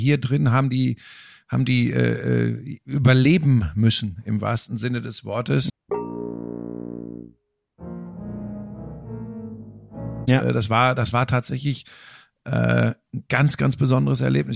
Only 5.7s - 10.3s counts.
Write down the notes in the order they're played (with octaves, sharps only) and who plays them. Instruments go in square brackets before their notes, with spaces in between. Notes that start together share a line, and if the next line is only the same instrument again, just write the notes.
[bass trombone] A#1 [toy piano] G#4 A#5
[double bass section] D#2 A#2 F3
A1 E2 A#2 D3 F3 G#3
C2 A#2 D3 E3
A#1 A3 A#3
G#1
B1 A#2 D#3 E3 A3 C#4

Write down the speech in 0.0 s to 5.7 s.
hier drin haben die haben die äh, äh, überleben müssen im wahrsten Sinne des Wortes.